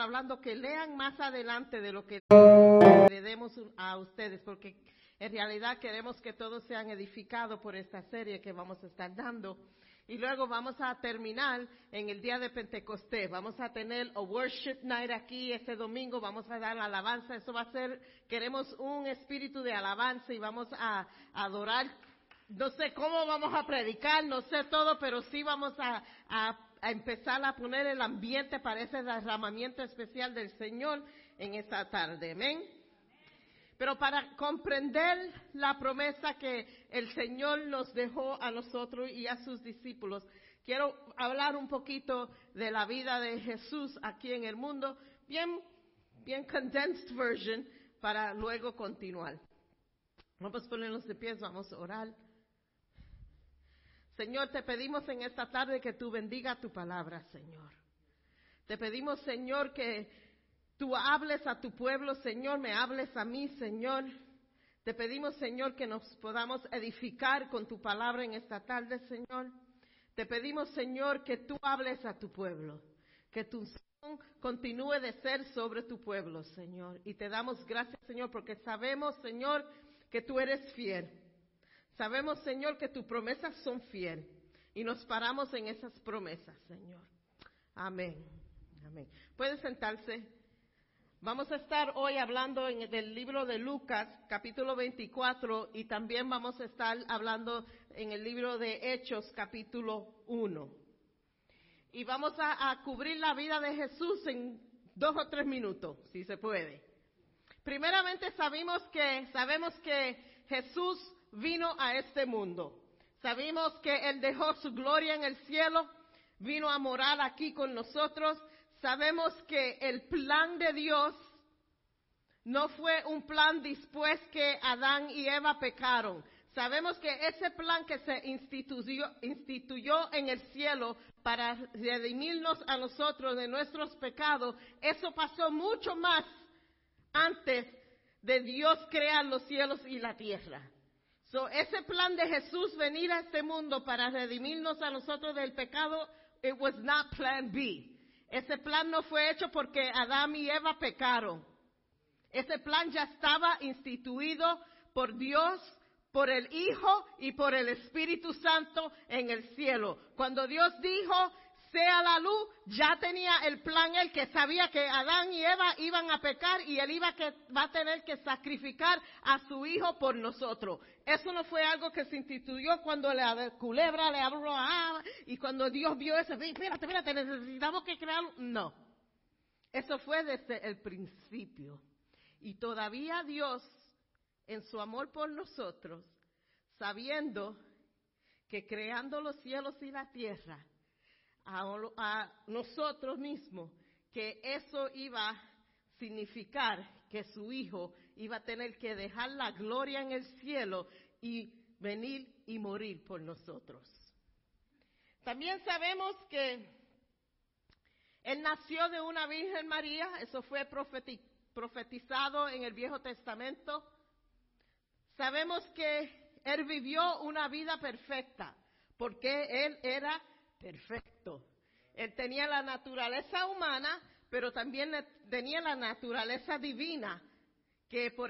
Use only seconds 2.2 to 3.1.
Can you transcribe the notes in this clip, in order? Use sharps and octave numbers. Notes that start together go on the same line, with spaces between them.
G#3
F3 G3